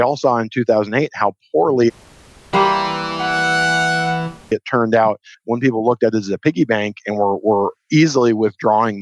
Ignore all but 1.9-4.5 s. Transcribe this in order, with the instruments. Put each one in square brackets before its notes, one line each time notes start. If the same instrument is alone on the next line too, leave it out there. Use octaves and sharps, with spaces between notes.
[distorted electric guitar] E3 [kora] G3 A#3 C5
[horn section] F#5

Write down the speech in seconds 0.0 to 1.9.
all saw in 2008 how poorly